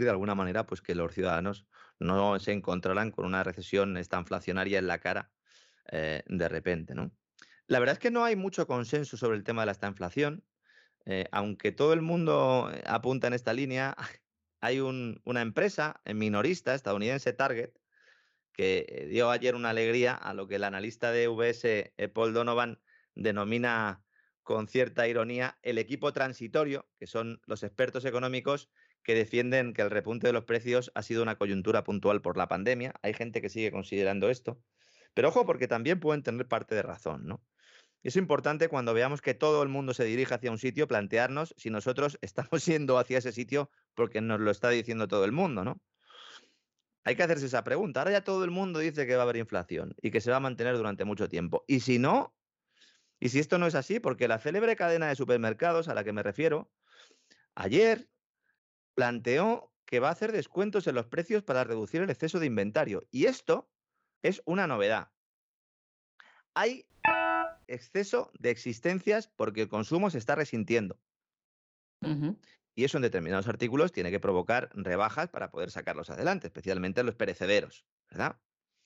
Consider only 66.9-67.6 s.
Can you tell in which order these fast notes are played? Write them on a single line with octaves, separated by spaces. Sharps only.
A5 E4 E5 F#5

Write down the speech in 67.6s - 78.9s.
exceso de existencias porque el consumo se está resintiendo. Y eso en determinados artículos tiene que provocar rebajas para poder sacarlos adelante, especialmente los perecederos, ¿verdad?